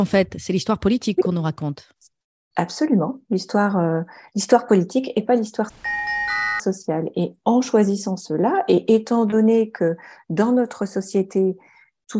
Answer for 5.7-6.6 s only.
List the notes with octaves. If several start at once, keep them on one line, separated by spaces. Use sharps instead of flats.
G#5 A#6
A#6
D#6 F#6 B6